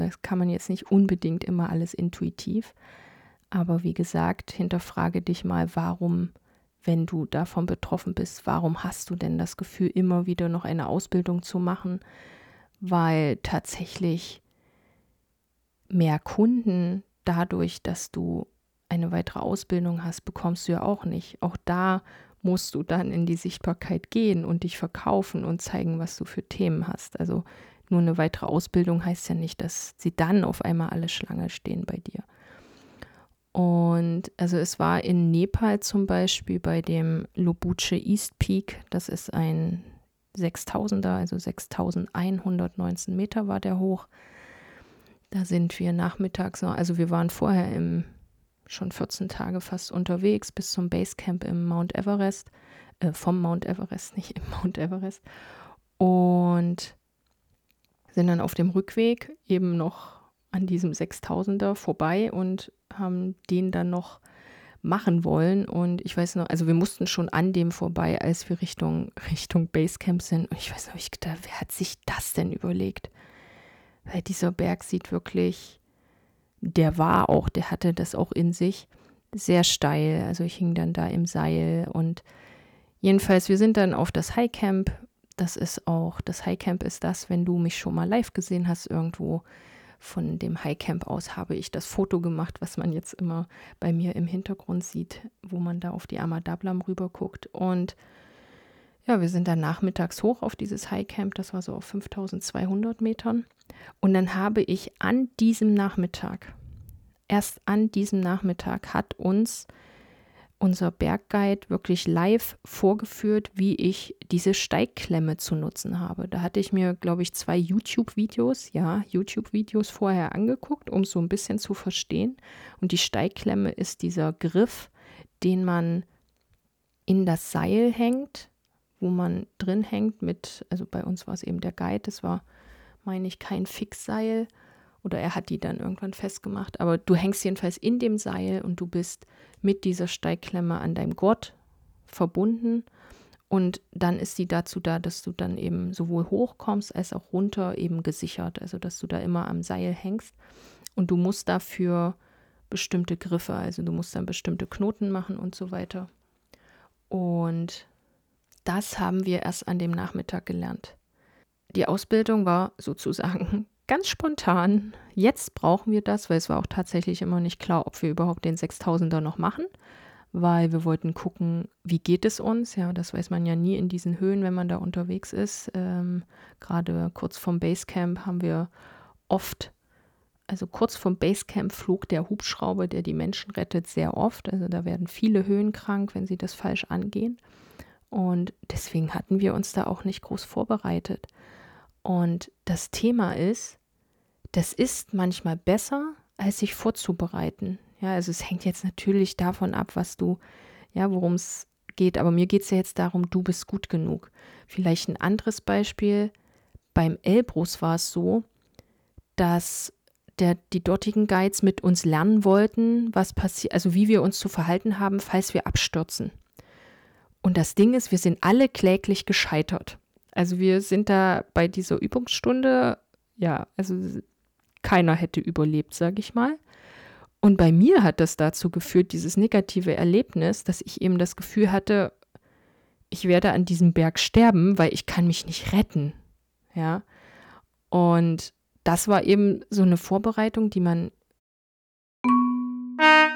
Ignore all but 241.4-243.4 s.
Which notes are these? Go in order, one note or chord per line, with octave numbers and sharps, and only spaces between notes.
B3 C#6
D#4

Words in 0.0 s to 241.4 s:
Das kann man jetzt nicht unbedingt immer alles intuitiv. Aber wie gesagt, hinterfrage dich mal, warum, wenn du davon betroffen bist, warum hast du denn das Gefühl, immer wieder noch eine Ausbildung zu machen? Weil tatsächlich mehr Kunden dadurch, dass du eine weitere Ausbildung hast, bekommst du ja auch nicht. Auch da musst du dann in die Sichtbarkeit gehen und dich verkaufen und zeigen, was du für Themen hast. Also nur eine weitere Ausbildung heißt ja nicht, dass sie dann auf einmal alle Schlange stehen bei dir. Und also es war in Nepal zum Beispiel bei dem Lobuche East Peak, das ist ein 6000er, also 6119 Meter war der hoch. Da sind wir nachmittags, also wir waren vorher im, schon 14 Tage fast unterwegs bis zum Basecamp im Mount Everest, äh, vom Mount Everest, nicht im Mount Everest. Und sind dann auf dem Rückweg eben noch an diesem 6000er vorbei und haben den dann noch machen wollen. Und ich weiß noch, also wir mussten schon an dem vorbei, als wir Richtung, Richtung Basecamp sind. Und ich weiß noch, ich gedacht, wer hat sich das denn überlegt? Weil dieser Berg sieht wirklich, der war auch, der hatte das auch in sich, sehr steil. Also ich hing dann da im Seil und jedenfalls, wir sind dann auf das Highcamp. Das ist auch, das Highcamp ist das, wenn du mich schon mal live gesehen hast irgendwo von dem Highcamp aus habe ich das Foto gemacht, was man jetzt immer bei mir im Hintergrund sieht, wo man da auf die Amadablam rüber guckt. Und ja, wir sind dann nachmittags hoch auf dieses Highcamp, das war so auf 5200 Metern. Und dann habe ich an diesem Nachmittag, erst an diesem Nachmittag hat uns unser Bergguide wirklich live vorgeführt, wie ich diese Steigklemme zu nutzen habe. Da hatte ich mir, glaube ich, zwei YouTube-Videos, ja, YouTube-Videos vorher angeguckt, um so ein bisschen zu verstehen. Und die Steigklemme ist dieser Griff, den man in das Seil hängt, wo man drin hängt mit, also bei uns war es eben der Guide, das war, meine ich, kein Fixseil oder er hat die dann irgendwann festgemacht. Aber du hängst jedenfalls in dem Seil und du bist mit dieser Steigklemme an deinem Gurt verbunden. Und dann ist sie dazu da, dass du dann eben sowohl hochkommst als auch runter eben gesichert. Also dass du da immer am Seil hängst. Und du musst dafür bestimmte Griffe, also du musst dann bestimmte Knoten machen und so weiter. Und das haben wir erst an dem Nachmittag gelernt. Die Ausbildung war sozusagen ganz spontan, jetzt brauchen wir das, weil es war auch tatsächlich immer nicht klar, ob wir überhaupt den 6000er noch machen, weil wir wollten gucken, wie geht es uns. Ja, das weiß man ja nie in diesen Höhen, wenn man da unterwegs ist. Ähm, Gerade kurz vom Basecamp haben wir oft, also kurz vom Basecamp flog der Hubschrauber, der die Menschen rettet, sehr oft. Also da werden viele Höhen krank, wenn sie das falsch angehen. Und deswegen hatten wir uns da auch nicht groß vorbereitet. Und das Thema ist, das ist manchmal besser, als sich vorzubereiten. Ja, also es hängt jetzt natürlich davon ab, was du, ja, worum es geht. Aber mir geht es ja jetzt darum, du bist gut genug. Vielleicht ein anderes Beispiel. Beim Elbrus war es so, dass der, die dortigen Guides mit uns lernen wollten, was passiert, also wie wir uns zu verhalten haben, falls wir abstürzen. Und das Ding ist, wir sind alle kläglich gescheitert. Also wir sind da bei dieser Übungsstunde, ja, also keiner hätte überlebt, sage ich mal. Und bei mir hat das dazu geführt, dieses negative Erlebnis, dass ich eben das Gefühl hatte, ich werde an diesem Berg sterben, weil ich kann mich nicht retten. Ja. Und das war eben so eine Vorbereitung, die man